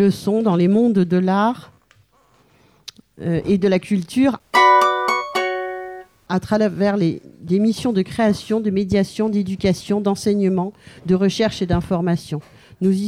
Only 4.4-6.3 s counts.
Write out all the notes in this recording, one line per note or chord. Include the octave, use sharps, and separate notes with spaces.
F#4 B4 D5 B5
D6
C#6
F#4 C#5 C#6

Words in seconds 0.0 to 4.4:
le son, dans les mondes de l'art euh, et de la culture,